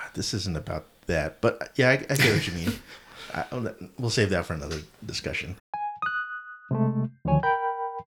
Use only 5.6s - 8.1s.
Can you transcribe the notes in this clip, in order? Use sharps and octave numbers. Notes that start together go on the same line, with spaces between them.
G#5
D#6 F#6
C3 G#3 A3
D2 D3 D#3 F3 C#5 G#5
A#4 G5 B5 G6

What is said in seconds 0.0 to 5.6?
this isn't about that, but uh, yeah, I, I get what you mean. I, we'll save that for another discussion.